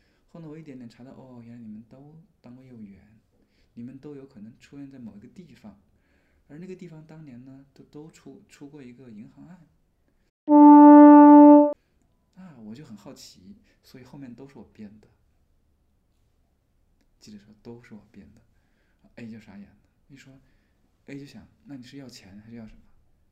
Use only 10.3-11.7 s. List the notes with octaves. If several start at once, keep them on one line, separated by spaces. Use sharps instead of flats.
D4